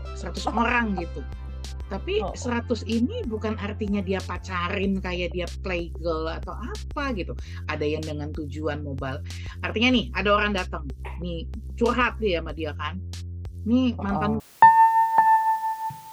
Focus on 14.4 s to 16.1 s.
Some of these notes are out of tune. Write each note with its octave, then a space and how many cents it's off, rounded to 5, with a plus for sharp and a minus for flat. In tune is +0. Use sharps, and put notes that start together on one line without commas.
A5 +35
A5 +10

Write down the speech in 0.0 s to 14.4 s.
100 orang gitu Tapi oh. 100 ini bukan artinya dia pacarin kayak dia playgirl atau apa gitu. Ada yang dengan tujuan mobile. Artinya nih, ada orang datang, nih curhat dia sama dia kan. Nih mantan oh.